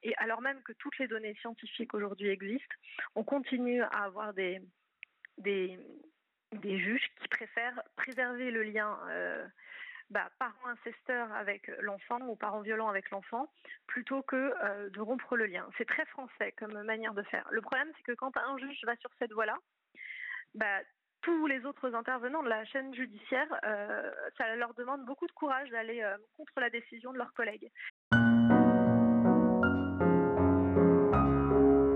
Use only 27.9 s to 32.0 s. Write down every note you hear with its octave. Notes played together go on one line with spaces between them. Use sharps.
A#2 F#6
F#3 B3 D#4
A#2
F#3 B3 D#4
F#2 F6
F3 G#3 C#4
F#2
F3 G#3 C#4
C#2 D#6
C#3 G#3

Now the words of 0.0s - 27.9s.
Et alors même que toutes les données scientifiques aujourd'hui existent, on continue à avoir des, des, des juges qui préfèrent préserver le lien euh, bah, parent incesteur avec l'enfant ou parent violent avec l'enfant plutôt que euh, de rompre le lien. C'est très français comme manière de faire. Le problème, c'est que quand un juge va sur cette voie-là, bah, tous les autres intervenants de la chaîne judiciaire, euh, ça leur demande beaucoup de courage d'aller euh, contre la décision de leurs collègues.